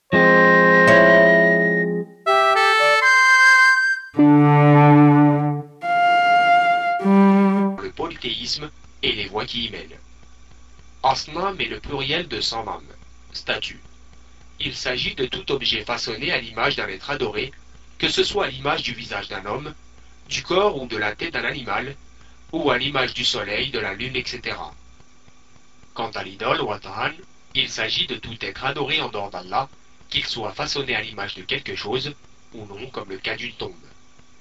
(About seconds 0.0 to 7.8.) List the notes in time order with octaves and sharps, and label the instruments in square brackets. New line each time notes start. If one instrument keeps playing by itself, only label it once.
[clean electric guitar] F3 G#3 C4 [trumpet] C5 [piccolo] A#6
[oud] E4 C#5
[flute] G4 [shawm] E5
[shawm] A4
[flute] D5
[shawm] C6 [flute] G6
[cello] D3 [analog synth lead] D4
[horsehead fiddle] F5
G3